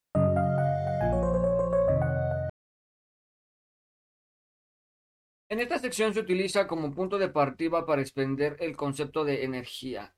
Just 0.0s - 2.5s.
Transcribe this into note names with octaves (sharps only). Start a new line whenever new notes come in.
F#2 C#3 F#3 D#5
F5
F#5
F#5
A#1 A#2 F3 G#5
C#5
C5
C5
C#5
C5
C#5
F2 C3 D#3 D#5
F#5
F#5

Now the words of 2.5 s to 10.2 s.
En esta sección se utiliza como punto de partida para extender el concepto de energía.